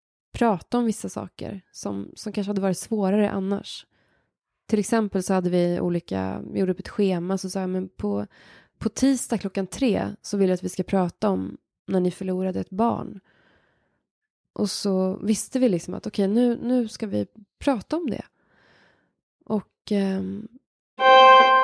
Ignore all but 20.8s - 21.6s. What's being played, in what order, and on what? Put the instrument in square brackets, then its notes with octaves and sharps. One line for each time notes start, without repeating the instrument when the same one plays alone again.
[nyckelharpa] C5 G5